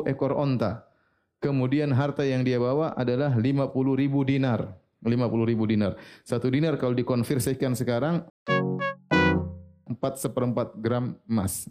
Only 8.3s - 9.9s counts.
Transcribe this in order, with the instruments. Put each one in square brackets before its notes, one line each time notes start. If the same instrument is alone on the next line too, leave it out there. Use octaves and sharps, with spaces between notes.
[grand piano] C#3 F#3 A#3 [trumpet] C#5
[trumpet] C#5
[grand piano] F2 D#3 F#3 [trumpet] B4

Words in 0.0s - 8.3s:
ekor onta. Kemudian harta yang dia bawa adalah lima puluh ribu dinar. 50 ribu dinar. Satu dinar kalau dikonversikan sekarang